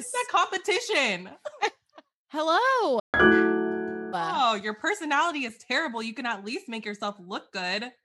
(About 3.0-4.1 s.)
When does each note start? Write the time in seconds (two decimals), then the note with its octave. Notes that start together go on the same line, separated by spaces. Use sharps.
3.14 G#6
3.19 F#3 A3 E4 D6 F#6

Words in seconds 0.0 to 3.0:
It's that competition. Hello.